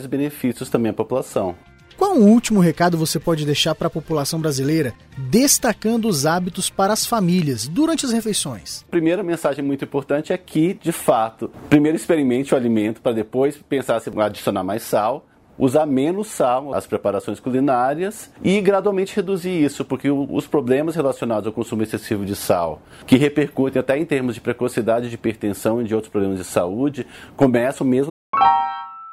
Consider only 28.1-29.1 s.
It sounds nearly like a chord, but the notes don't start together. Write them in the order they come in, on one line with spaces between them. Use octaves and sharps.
C#6 E6 G5 A#5